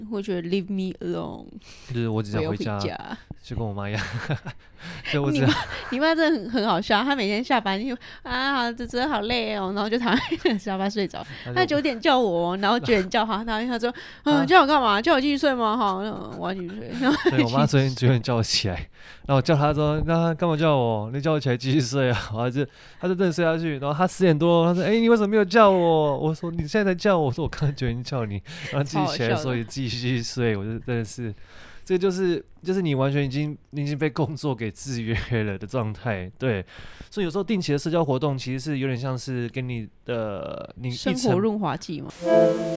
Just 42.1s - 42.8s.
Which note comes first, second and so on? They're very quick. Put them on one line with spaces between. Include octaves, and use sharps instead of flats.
F3 E4 A3 E3